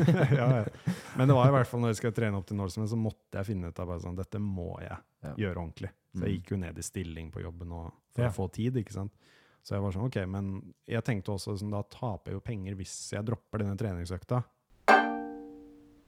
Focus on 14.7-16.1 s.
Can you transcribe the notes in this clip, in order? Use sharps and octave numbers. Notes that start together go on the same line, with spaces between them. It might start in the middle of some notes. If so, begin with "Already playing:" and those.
A#3 D4 G4